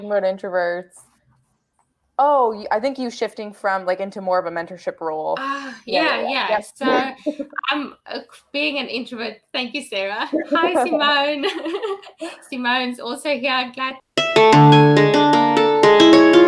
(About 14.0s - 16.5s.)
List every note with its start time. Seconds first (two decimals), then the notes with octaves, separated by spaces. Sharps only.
14.17 E5
14.36 A3
14.52 D3
14.72 G#5
14.97 G#3
15.14 D4
15.33 A#3
15.57 A4
15.83 G#3
16.00 E4
16.13 C#5
16.33 F4